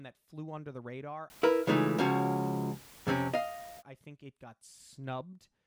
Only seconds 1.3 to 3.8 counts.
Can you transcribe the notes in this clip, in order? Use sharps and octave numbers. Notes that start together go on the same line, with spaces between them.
E4 A#4 B4
C#3 E3 G#3 A3 D#4 F4
C#2 F3 C#4 F#4
F2 C3 C4 C#4
D#5 F5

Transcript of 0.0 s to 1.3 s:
that flew under the radar.